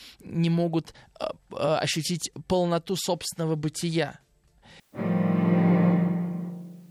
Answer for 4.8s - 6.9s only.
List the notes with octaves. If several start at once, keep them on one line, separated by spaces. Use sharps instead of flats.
A2 D3 D#3 F3 G3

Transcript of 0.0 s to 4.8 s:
не могут э, э, ощутить полноту собственного бытия.